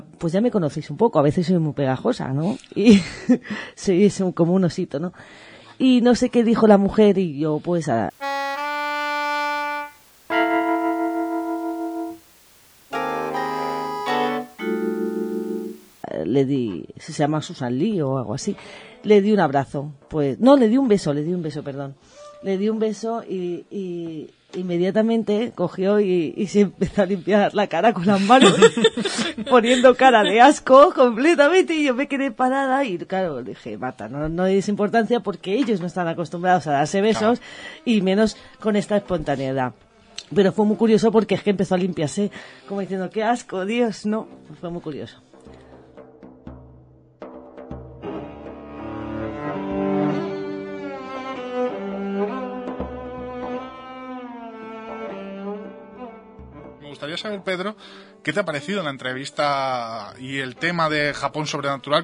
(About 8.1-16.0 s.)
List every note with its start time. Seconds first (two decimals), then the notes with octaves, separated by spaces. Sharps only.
8.21 C#4
8.56 D4
10.30 E4 A4 F5 A#5 B5
12.93 D#2 C4 G4 A4 A#4 F5 G#5
13.34 G#4 G5 A#5 B5
14.06 D3 B3 C#4 F#4 A4
14.59 G3 A3 D#4 F4 F#4 A4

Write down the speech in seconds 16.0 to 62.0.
le di, se llama Susan Lee o algo así, le di un abrazo, pues, no, le di un beso, le di un beso, perdón. Le di un beso y, y, inmediatamente cogió y, se empezó a limpiar la cara con las manos, poniendo cara de asco completamente y yo me quedé parada y claro, dije, mata, no, no es importancia porque ellos no están acostumbrados a darse besos y menos con esta espontaneidad. Pero fue muy curioso porque es que empezó a limpiarse como diciendo, qué asco, Dios, no, fue muy curioso. Gustaría saber, Pedro, ¿qué te ha parecido la entrevista y el tema de Japón sobrenatural?